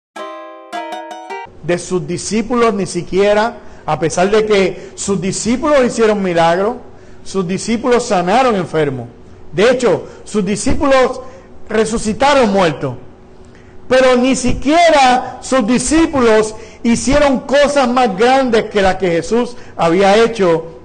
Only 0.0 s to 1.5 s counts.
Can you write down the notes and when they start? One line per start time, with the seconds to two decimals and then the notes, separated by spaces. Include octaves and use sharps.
0.16 E4 G4 C5 D#5 G#5
0.73 E4 G4 A#4 D#5 F5
0.92 F#5
1.11 F#5
1.30 G4 A#4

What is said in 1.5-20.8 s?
de sus discípulos ni siquiera, a pesar de que sus discípulos hicieron milagros, sus discípulos sanaron enfermos, de hecho, sus discípulos resucitaron muertos. Pero ni siquiera sus discípulos hicieron cosas más grandes que las que Jesús había hecho